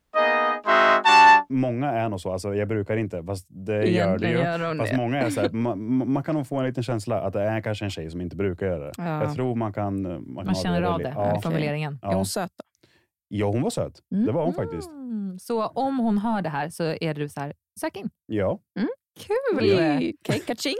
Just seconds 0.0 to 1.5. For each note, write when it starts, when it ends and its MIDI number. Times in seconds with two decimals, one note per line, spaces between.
0.16 0.55 58
0.16 0.55 59
0.16 0.55 63
0.16 0.55 68
0.16 0.55 75
0.67 0.97 56
0.67 0.97 60
0.67 0.97 63
0.67 0.97 66
0.67 0.97 76
0.67 0.97 84
1.06 1.36 55
1.06 1.36 62
1.06 1.36 66
1.06 1.36 81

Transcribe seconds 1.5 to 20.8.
många är nog så. Alltså, jag brukar inte, fast det gör det Egentligen ju. gör de fast det. många är så här, man, man kan nog få en liten känsla att det är kanske en tjej som inte brukar göra det. Ja. Jag tror man kan... Man, kan Man känner av det, Ja. formuleringen. Är hon Ja. söt då? ja, hon var söt. Det var hon faktiskt. Mm, så om hon hör det här så är du så här, sök in. Ja. Kul! Okej, kaching,